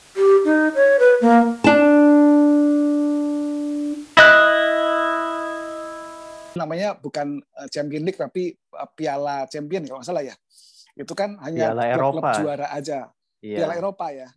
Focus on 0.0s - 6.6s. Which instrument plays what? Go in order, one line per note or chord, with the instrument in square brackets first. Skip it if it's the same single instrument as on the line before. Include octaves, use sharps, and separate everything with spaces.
[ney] G4
D#4
C#5
B4
A#3
[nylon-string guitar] D4 A5
[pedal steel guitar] E4 D#5 F#6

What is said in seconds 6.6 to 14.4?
namanya bukan uh, Champion League tapi Piala Champion kalau nggak salah ya. Itu kan hanya klub juara aja iya. Piala Eropa ya.